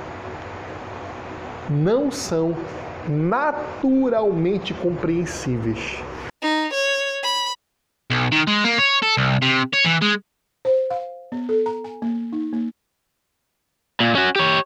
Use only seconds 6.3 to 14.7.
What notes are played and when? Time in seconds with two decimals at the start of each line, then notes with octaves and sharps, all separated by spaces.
6.42 D#4
6.73 C#5
7.23 B5
8.10 B1
8.32 D#3
8.47 G#3
8.64 A#3
8.78 C#5
9.02 A4
9.17 C2
9.42 C3
9.73 C#5
9.85 E3
10.02 G#3
10.65 C5
10.90 F5
11.32 B3
11.49 A4
11.66 A#5
11.84 G#5
12.02 A#3
12.33 D#4
12.53 A#3
14.00 A#2
14.15 C#4 F#4
14.36 G4 C#5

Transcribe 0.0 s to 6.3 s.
não são naturalmente compreensíveis.